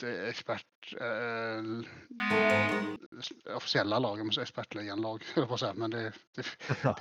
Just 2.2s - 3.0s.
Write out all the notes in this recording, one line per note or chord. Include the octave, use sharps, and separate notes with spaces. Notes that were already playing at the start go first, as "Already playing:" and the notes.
Already playing: G#3 B3
D#3 A3
G#2
D#3 G#3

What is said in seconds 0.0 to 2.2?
expert, eh,